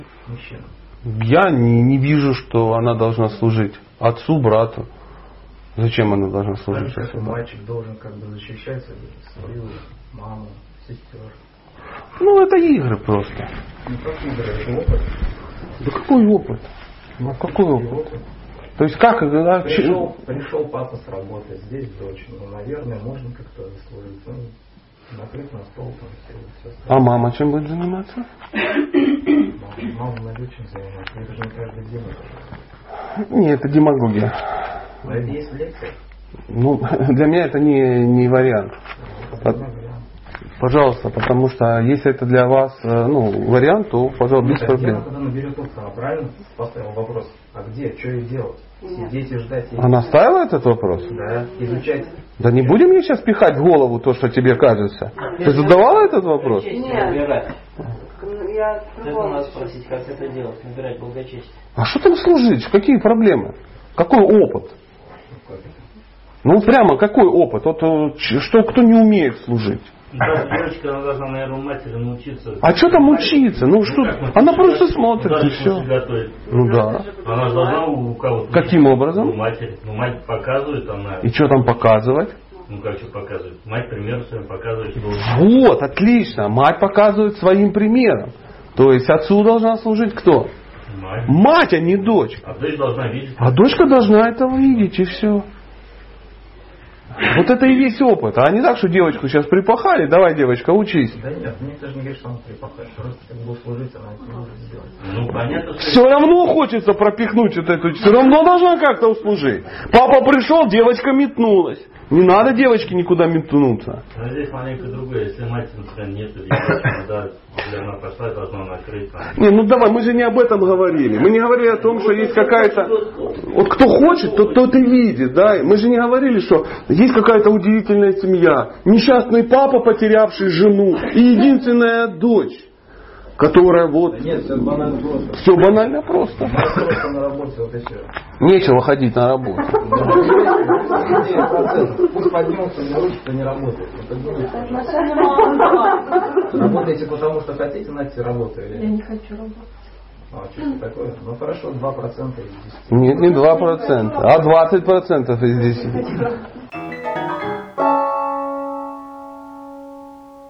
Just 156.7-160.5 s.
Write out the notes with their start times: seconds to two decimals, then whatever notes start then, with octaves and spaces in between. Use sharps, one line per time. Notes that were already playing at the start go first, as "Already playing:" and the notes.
156.72 E2 F5 E7
156.89 B3 B6
157.03 A4 D#5 E5 A5
157.15 D#3 F3 F#5 A#5 G#6
157.28 D5 B5 C#6 D#6 G6
157.40 C2 G3 G#4 G#6 C7
157.78 C#4 E5 A5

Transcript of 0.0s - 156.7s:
мужчинам. Я не, не вижу, что она должна служить отцу, брату. Зачем она должна служить как мальчик должен как бы защищать свою, маму, сестер. Ну, это игры просто. Не просто игры, это опыт. Да какой опыт? Ну, какой опыт? опыт. То есть как, когда... Пришел, пришел папа с работы, здесь дочь. Ну, наверное, можно как-то служить. Ну, накрыть на стол, там все, все А остальное. мама чем будет заниматься? Мама, мама надо чем заниматься. Это же не каждый день. Нет, это демагогия. Но это есть в лекциях. Ну, для меня это не, не вариант. Пожалуйста, потому что если это для вас э, ну, вариант, то, пожалуйста, без проблем. тогда наберет? Она правильно поставила вопрос? А где? Что ей делать? Сидеть и ждать? Она ставила этот вопрос? Да, изучать. Да не будем мне сейчас пихать в голову то, что тебе кажется. Ты задавала этот вопрос? Нет. Ну, Я надо спросить, как это делать, набирать благочестие. А что там служить? Какие проблемы? Какой опыт? Ну? Ну прямо какой опыт? Вот, э, что кто не умеет служить? Девочка, она должна, наверное, у матери научиться. А что там учиться? Ну что? Как мы Она просто смотрит и все. готовит. Ну да. Она же должна у кого-то. Каким учиться. образом? У матери. Ну, мать показывает, она. И что там показывать? Ну, как что показывает? Мать пример своим показывает, что Вот, отлично. Мать показывает своим примером. То есть отцу должна служить кто? Мать. Мать, а не дочь. А дочь должна видеть. А дочка должна это увидеть, и все. Вот это и весь опыт. А не так, что девочку сейчас припахали, давай, девочка, учись. Да нет, никто же не говорит, что он припахает. Просто как бы служить, она это может сделать. Ну, понятно, что... Все равно хочется пропихнуть вот эту, все равно должна как-то услужить. Папа пришел, девочка метнулась. Не надо девочке никуда метнуться. Но здесь маленько другое. Если мать, например, нет, девочки, да, если она пошла, должна накрыть там. Не, ну давай, мы же не об этом говорили. Мы не говорили о том, что есть какая-то... Вот кто хочет, тот, тот и видит, да. Мы же не говорили, что есть какая-то удивительная семья. Несчастный папа, потерявший жену, и единственная дочь, которая вот... Да нет, все банально просто. Все банально просто. Нечего ходить на работу. Пусть поднимутся, не кто не работает. Работаете потому, что хотите, знаете, работу Я не хочу работать. а, что такое? Ну хорошо, 2% из 10. Нет, не 2%, а 20% из 10.